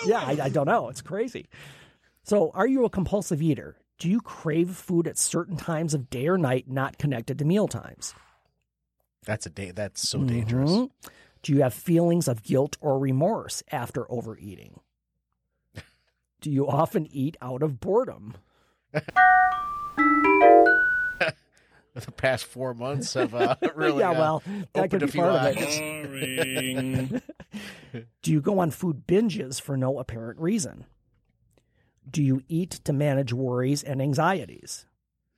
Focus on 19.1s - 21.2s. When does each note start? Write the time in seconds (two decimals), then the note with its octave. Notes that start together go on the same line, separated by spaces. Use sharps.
19.16 F#5 D6 F#6 G6 A#6
19.52 D6
19.98 D4 D#4 E6 B6
20.24 D#4 G4 B5 D7
20.41 E4 F#4 G#4 A#4 D5 F5
20.66 F#6